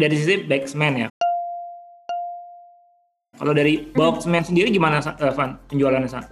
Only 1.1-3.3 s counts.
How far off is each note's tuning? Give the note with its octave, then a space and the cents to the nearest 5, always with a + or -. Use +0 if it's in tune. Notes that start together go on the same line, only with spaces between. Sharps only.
F5 -5
F5 +5